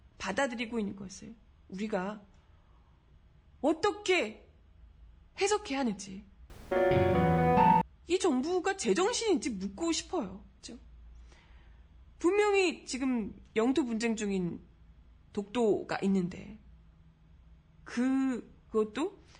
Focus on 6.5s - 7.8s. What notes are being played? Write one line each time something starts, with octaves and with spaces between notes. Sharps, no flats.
F#3 F4 D5
F#2 A#2 C#3
E2 B3
B3
F3 G3 G#3 A5 A#5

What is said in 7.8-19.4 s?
이 정부가 제정신인지 묻고 싶어요. 분명히 지금 영토 분쟁 중인 독도가 있는데 그 그것도